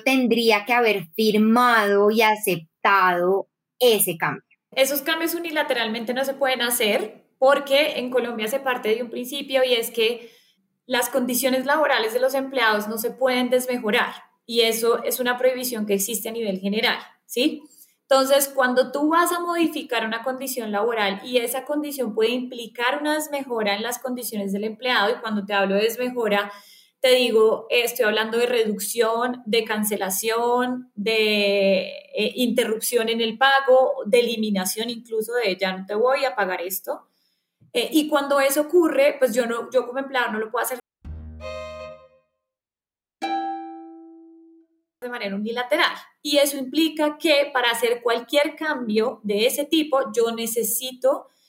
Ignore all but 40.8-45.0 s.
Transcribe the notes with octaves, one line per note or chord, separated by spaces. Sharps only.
D#2
C5 D#5
E4 G5